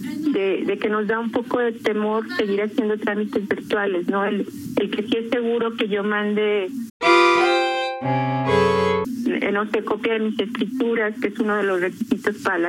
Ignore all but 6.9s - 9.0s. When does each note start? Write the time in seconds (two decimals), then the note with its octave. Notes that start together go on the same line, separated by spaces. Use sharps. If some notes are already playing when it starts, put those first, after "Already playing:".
7.02 F4 G4 B4 D6 D#6
7.40 C5 G5
8.01 C3 C#4
8.45 F#2 G#4 A4 B4 C#5 C#6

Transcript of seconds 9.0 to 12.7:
eh, no sé copia de mis escrituras que es uno de los requisitos para la